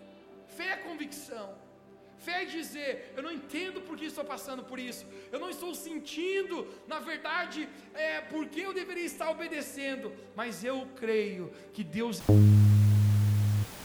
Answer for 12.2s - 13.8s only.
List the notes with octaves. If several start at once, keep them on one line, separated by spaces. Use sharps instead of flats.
G#2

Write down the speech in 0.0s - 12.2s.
Fé é convicção. Fé é dizer, eu não entendo por que estou passando por isso, eu não estou sentindo, na verdade, é, por que eu deveria estar obedecendo, mas eu creio que Deus